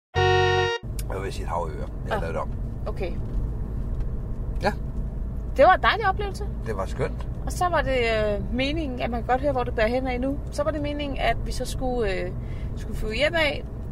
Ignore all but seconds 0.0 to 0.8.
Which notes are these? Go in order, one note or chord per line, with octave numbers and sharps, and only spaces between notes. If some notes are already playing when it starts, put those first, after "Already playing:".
F#1 F#4 A#4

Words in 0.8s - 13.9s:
Jeg vil sige et havøer. Jeg Ah. lavede det om. Okay. Ja, Det var en dejlig oplevelse. det var skønt. Og så var det øh, meningen, at man kan godt høre, hvor det bærer hen af nu. Så var det meningen, at vi så skulle, øh, skulle flyve hjem af.